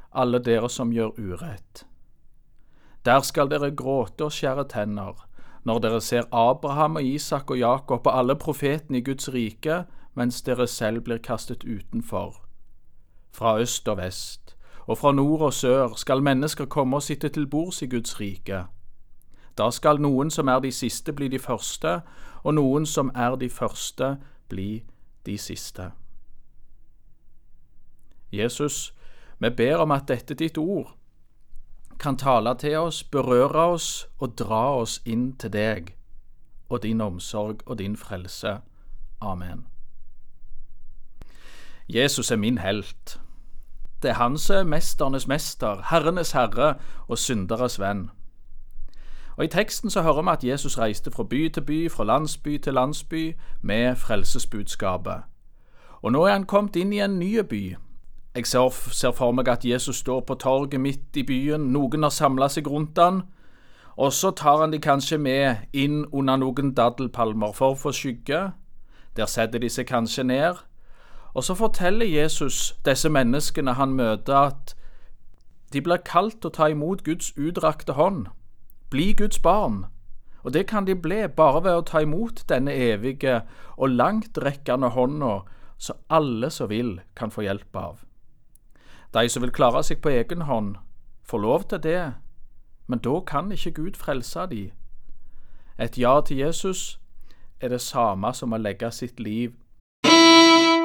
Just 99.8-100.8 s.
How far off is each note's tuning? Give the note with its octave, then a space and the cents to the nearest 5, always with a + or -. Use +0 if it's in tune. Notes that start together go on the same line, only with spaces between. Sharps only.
E4 +5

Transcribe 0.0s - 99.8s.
alle dere som gjør urett. Der skal dere gråte og skjære tenner, når dere ser Abraham og Isak og Jakob og alle profetene i Guds rike, mens dere selv blir kastet utenfor. Fra øst og vest, og fra nord og sør skal mennesker komme og sitte til bords i Guds rike. Da skal noen som er de siste, bli de første, og noen som er de første, bli de siste. Jesus, vi ber om at dette ditt ord kan tale til oss, berøre oss og dra oss inn til deg og din omsorg og din frelse. Amen. Jesus er min helt. Det er han som er mesternes mester, herrenes herre og synderes venn. Og I teksten så hører vi at Jesus reiste fra by til by, fra landsby til landsby, med frelsesbudskapet. Og nå er han kommet inn i en ny by. Jeg ser, for meg at Jesus står på torget midt i byen, noen har samla seg rundt han, og så tar han de kanskje med inn under noen daddelpalmer for å få skygge. Der setter de seg kanskje ned, og så forteller Jesus disse menneskene han møter, at de blir kalt å ta imot Guds utdrakte hånd. Bli Guds barn. Og det kan de bli bare ved å ta imot denne evige og langtrekkende hånda så alle som vil, kan få hjelp av. De som vil klare seg på egen hånd, får lov til det, men da kan ikke Gud frelse de. Et ja til Jesus er det samme som å legge sitt liv